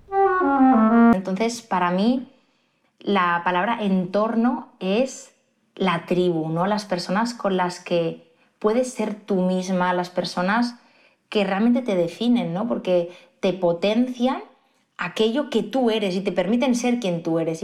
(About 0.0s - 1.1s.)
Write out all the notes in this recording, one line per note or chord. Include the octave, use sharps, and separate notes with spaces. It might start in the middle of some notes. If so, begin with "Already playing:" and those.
G4
F#4
C#4
C4
A3
A#3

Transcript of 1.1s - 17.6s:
Entonces, para mí, la palabra entorno es la tribu, ¿no? las personas con las que puedes ser tú misma, las personas que realmente te definen, ¿no? porque te potencian aquello que tú eres y te permiten ser quien tú eres.